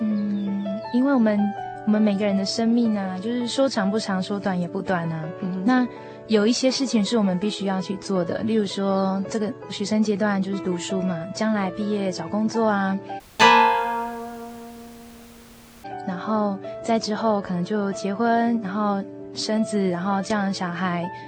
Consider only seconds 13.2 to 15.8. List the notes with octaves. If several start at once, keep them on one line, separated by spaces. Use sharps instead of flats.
A#3 B4 C5 G#5 A5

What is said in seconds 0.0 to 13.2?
因为我们我们每个人的生命啊，就是说长不长，说短也不短啊。嗯、那有一些事情是我们必须要去做的，例如说这个学生阶段就是读书嘛，将来毕业找工作啊，